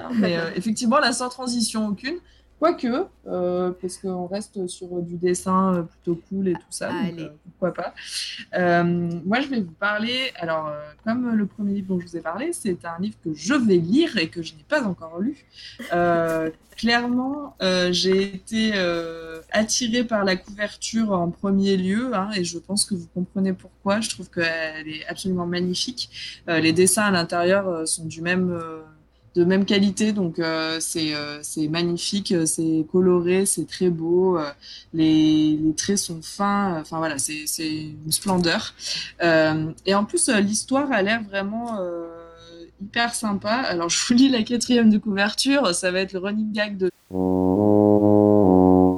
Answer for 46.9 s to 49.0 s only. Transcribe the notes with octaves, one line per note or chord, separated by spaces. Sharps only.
F#2
G#2
G#2
F#2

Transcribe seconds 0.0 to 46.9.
hein. Mais euh, effectivement, là, sans transition aucune. Quoique, euh, parce qu'on reste sur du dessin euh, plutôt cool et tout ça, donc, euh, pourquoi pas. Euh, moi, je vais vous parler. Alors, comme le premier livre dont je vous ai parlé, c'est un livre que je vais lire et que je n'ai pas encore lu. Euh, clairement, j'ai été attirée par la couverture en premier lieu, hein, et je pense que vous comprenez pourquoi. Je trouve qu'elle est absolument magnifique. Les dessins à l'intérieur sont du même euh, de même qualité, donc euh, c'est euh, c'est magnifique, euh, c'est coloré, c'est très beau, euh, les, les traits sont fins, euh, enfin voilà, c'est c'est une splendeur. Euh, et en plus, euh, l'histoire a l'air vraiment euh, hyper sympa. Alors, je vous lis la quatrième de couverture, ça va être le running gag de